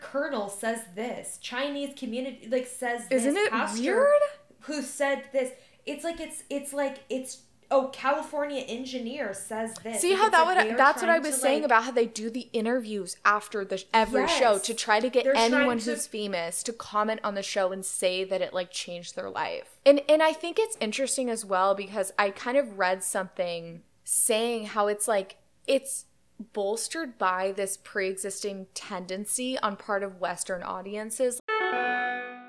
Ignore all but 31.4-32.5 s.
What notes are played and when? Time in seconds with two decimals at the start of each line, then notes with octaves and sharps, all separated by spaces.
31.49 A4
31.61 F#4
31.72 B3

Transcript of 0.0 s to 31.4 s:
colonel says this. Chinese community like says this. Isn't it weird? Who said this? It's like it's it's like it's oh, California engineer says this. See how that like would that's what I was saying like- about how they do the interviews after the every show to try to get anyone to- who's famous to comment on the show and say that it like changed their life. And and I think it's interesting as well because I kind of read something saying how it's like it's bolstered by this pre-existing tendency on part of western audiences